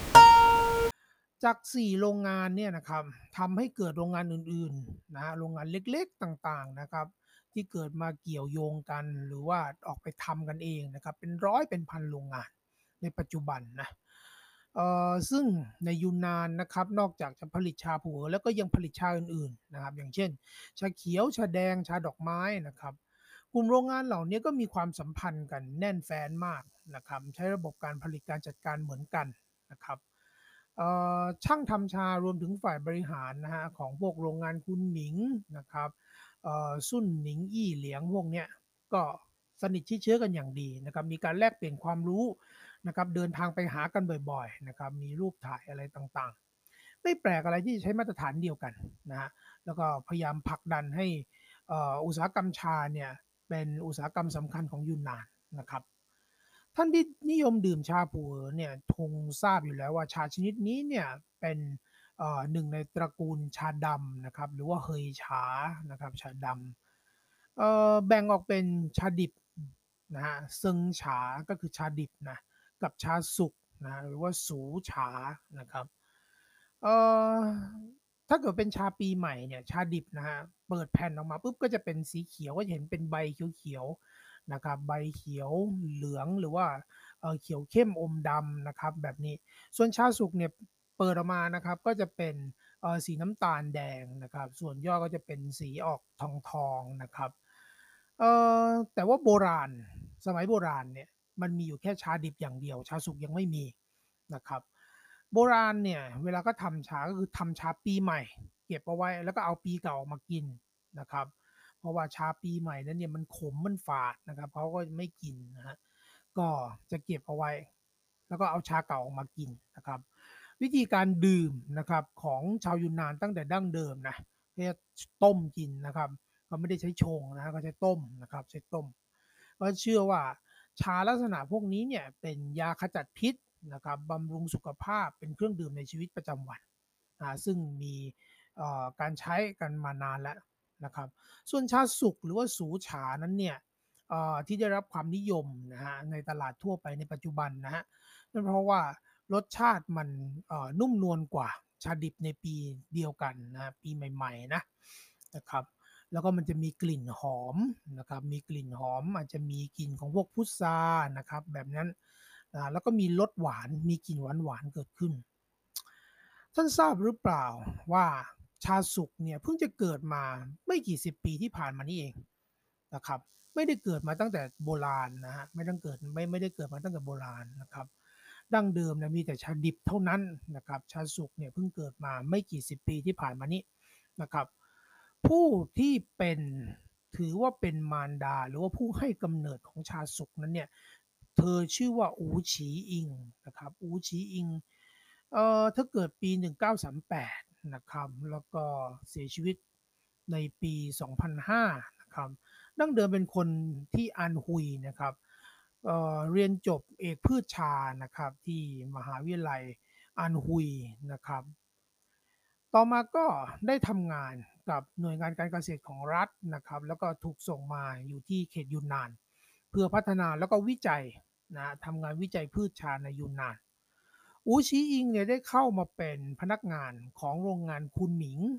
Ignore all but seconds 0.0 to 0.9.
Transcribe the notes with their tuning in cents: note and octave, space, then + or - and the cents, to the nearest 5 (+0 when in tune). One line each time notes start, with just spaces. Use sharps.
A#4 -10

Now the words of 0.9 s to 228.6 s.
จาก 4 โรงงานเนี่ยนะครับ ทำให้เกิดโรงงานอื่นๆนะโรงงานเล็กๆต่างๆนะครับที่เกิดมาเกี่ยวโยงกันหรือว่าออกไปทำกันเองนะครับเป็นร้อยเป็นพันโรงงานในปัจจุบันนะซึ่งในยูนนานนะครับนอกจากจะผลิตชาผัวแล้วก็ยังผลิตชาอื่นๆนะครับ อย่างเช่นชาเขียวชาแดงชาดอกไม้นะครับกลุ่มโรงงานเหล่านี้ก็มีความสัมพันธ์กันแน่นแฟ้นมากนะครับ ใช้ระบบการผลิตการจัดการเหมือนกันนะครับช่างทำชารวมถึงฝ่ายบริหารนะฮะของพวกโรงงานคุณหมิงนะครับสุ่นหนิงอี้เหลียงพวกเนี้ยก็สนิทชิดเชื้อกันอย่างดีนะครับมีการแลกเปลี่ยนความรู้นะครับเดินทางไปหากันบ่อยๆนะครับมีรูปถ่ายอะไรต่างๆ ไม่แปลกอะไรที่ใช้มาตรฐานเดียวกันนะฮะแล้วก็พยายามผลักดันให้อุตสาหกรรมชาเนี่ยเป็นอุตสาหกรรมสำคัญของยูนนานนะครับท่านที่นิยมดื่มชาผัวเนี่ยคงทราบอยู่แล้วว่าชาชนิดนี้เนี่ยเป็นหนึ่งในตระกูลชาดำนะครับหรือว่าเฮยชานะครับชาดำแบ่งออกเป็นชาดิบนะฮะซึงฉาก็คือชาดิบนะกับชาสุกนะหรือว่าสูฉานะครับเอ่อถ้าเกิดเป็นชาปีใหม่เนี่ยชาดิบนะฮะเปิดแผ่นออกมาปุ๊บก็จะเป็นสีเขียวก็จะเห็นเป็นใบเขียวๆนะครับใบเขียวเหลืองหรือว่าเขียวเข้มอมดำนะครับแบบนี้ส่วนชาสุกเนี่ยเปิดออกมานะครับก็จะเป็นสีน้ำตาลแดงนะครับ ส่วนย่อก็จะเป็นสีออกทองทองนะครับแต่ว่าโบราณสมัยโบราณเนี่ยมันมีอยู่แค่ชาดิบอย่างเดียว ชาสุกยังไม่มีนะครับโบราณเนี่ยเวลาก็ทำชาก็คือทำชาปีใหม่เก็บเอาไว้แล้วก็เอาปีเก่ามากินนะครับเพราะว่าชาปีใหม่นั้นเนี่ยมันขมมันฝาดนะครับเขาก็ไม่กินนะฮะก็จะเก็บเอาไว้แล้วก็เอาชาเก่าออกมากินนะครับวิธีการดื่มนะครับของชาวยูนนานตั้งแต่ดั้งเดิมนะเรียกต้มกินนะครับเขาไม่ได้ใช้ชงนะก็ใช้ต้มนะครับใช้ต้มก็เชื่อว่าชาลักษณะพวกนี้เนี่ยเป็นยาขจัดพิษนะครับบำรุงสุขภาพเป็นเครื่องดื่มในชีวิตประจำวันนะซึ่งมีการใช้กันมานานแล้วนะครับส่วนชาสุกหรือว่าสูฉานั้นเนี่ยที่ได้รับความนิยมนะฮะในตลาดทั่วไปในปัจจุบันนะฮะนั่นเพราะว่ารสชาติมันนุ่มนวลกว่าชาดิบในปีเดียวกันนะปีใหม่ๆนะนะครับแล้วก็มันจะมีกลิ่นหอมนะครับ มีกลิ่นหอมอาจจะมีกลิ่นของพวกพุทรานะครับ แบบนั้นนะแล้วก็มีรสหวาน มีกลิ่นหวานหวานเกิดขึ้นท่านทราบหรือเปล่าว่าชาสุกเนี่ยเพิ่งจะเกิดมาไม่กี่สิบปีที่ผ่านมานี่เองนะครับไม่ได้เกิดมาตั้งแต่โบราณนะฮะไม่ต้องเกิดไม่ไม่ได้เกิดมาตั้งแต่โบราณนะครับดั้งเดิมนะมีแต่ชาดิบเท่านั้นนะครับ ชาสุกเนี่ยเพิ่งเกิดมาไม่กี่สิบปีที่ผ่านมานี้นะครับผู้ที่เป็นถือว่าเป็นมารดาหรือว่าผู้ให้กำเนิดของชาสุกนั้นเนี่ยเธอชื่อว่าอูฉีอิงนะครับอูฉีอิงเอ่อเธอเกิดปี 1938 นะครับแล้วก็ เสียชีวิตในปี 2005นะครับ ดั้งเดิมเป็นคนที่อันฮุยนะครับเเรียนจบเอกพืชชานะครับที่มหาวิทยาลัยอันฮุยนะครับต่อมาก็ได้ทำงานกับหน่วยงานการเกษตรของรัฐนะครับ แล้วก็ถูกส่งมาอยู่ที่เขตยูนนานเพื่อพัฒนาแล้วก็วิจัยนะทำงานวิจัยพืชชาในยูนนานอูชีอิงเนี่ยได้เข้ามาเป็นพนักงานของโรงงานคุณหมิง